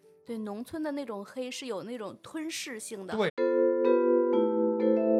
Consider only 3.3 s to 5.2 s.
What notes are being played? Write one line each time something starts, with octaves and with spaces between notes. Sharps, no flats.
B3 F4 A4 C5
B3 F4 G4 B4
A3 E4
A3 E4 A4 C5
C5 E5